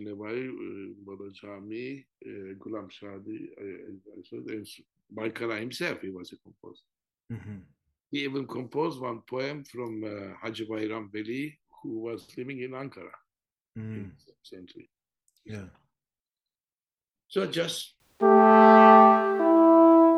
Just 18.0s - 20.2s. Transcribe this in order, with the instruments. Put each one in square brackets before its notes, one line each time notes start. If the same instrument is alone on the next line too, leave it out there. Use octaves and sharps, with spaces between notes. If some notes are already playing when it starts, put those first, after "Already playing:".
[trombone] A3 [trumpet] G4
[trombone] E4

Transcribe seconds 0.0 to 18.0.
Nevai, uh, Mola Jami, uh, Gulam Shadi, uh, I saw and himself, he was a composer. Mhm. He even composed one poem from uh, Haji Bayram Veli, who was living in Ankara in Mm. the century. Yeah. So just